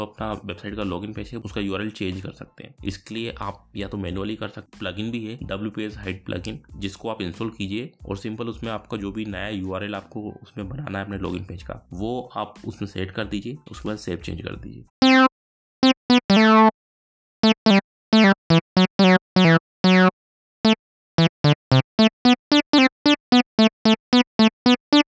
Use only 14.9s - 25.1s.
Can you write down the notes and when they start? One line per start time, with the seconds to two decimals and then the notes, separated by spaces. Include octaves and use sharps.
15.02 C4
15.83 C4
16.10 B3
16.30 G3
16.36 A3
17.43 A3
17.66 A3
17.70 G3
18.13 A3
18.24 G3
18.50 E3
18.77 F#3
18.99 G3
19.04 F#3
19.36 F#3
19.45 E3
19.84 F#3
20.65 A3
21.18 E3
21.44 D3
21.72 C3
21.99 A3
22.25 B3
22.52 D4
22.73 D4
22.78 C4
23.06 D4
23.32 B3
23.59 A3
23.85 A3
24.13 B3
24.39 A3
24.66 B3
24.93 D4